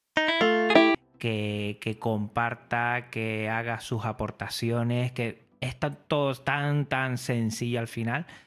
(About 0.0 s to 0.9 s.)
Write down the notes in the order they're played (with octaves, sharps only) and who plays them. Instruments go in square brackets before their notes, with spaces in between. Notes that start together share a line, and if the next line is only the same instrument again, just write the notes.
[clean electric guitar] D#4
E4
[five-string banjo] A3 [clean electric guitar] F4
[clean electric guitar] G#4
[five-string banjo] E4 [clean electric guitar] G4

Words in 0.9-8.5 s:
que, comparta, que haga sus aportaciones, que es todo tan, tan sencillo al final